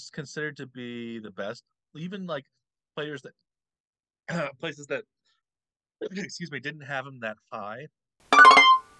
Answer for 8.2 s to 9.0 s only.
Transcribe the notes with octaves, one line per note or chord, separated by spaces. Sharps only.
D6
F#6
C6
C#6
C6